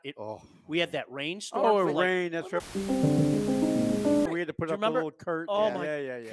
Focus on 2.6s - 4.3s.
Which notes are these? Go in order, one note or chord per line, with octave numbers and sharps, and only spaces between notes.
G3
C4
D3
D3
G#3
C4
D#4
A#2
G#3
D4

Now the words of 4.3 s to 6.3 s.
right. We had to put up the remember- little curtain. Oh yeah, my yeah, yeah, yeah.